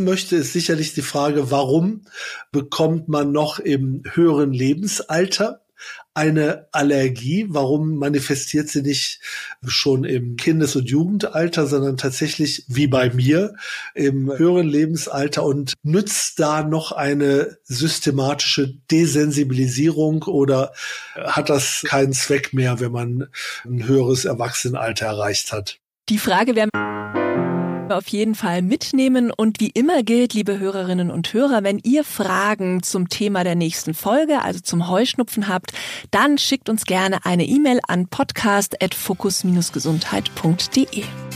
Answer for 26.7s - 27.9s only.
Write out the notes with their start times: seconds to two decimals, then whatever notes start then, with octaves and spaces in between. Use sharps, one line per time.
26.74 G#2 G#4 F6
27.14 C4 D#4 F4 B4 D5 E5
27.35 C3 F3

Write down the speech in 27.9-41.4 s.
wir auf jeden Fall mitnehmen und wie immer gilt, liebe Hörerinnen und Hörer, wenn ihr Fragen zum Thema der nächsten Folge, also zum Heuschnupfen habt, dann schickt uns gerne eine E-Mail an podcast@fokus-gesundheit.de.